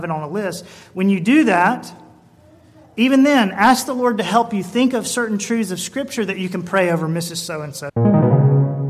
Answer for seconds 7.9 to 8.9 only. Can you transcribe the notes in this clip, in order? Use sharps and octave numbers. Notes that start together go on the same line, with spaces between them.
A#2
G#3
D#3
B2
C#3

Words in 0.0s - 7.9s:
it on a list. When you do that, even then, ask the Lord to help you think of certain truths of Scripture that you can pray over Mrs. So and so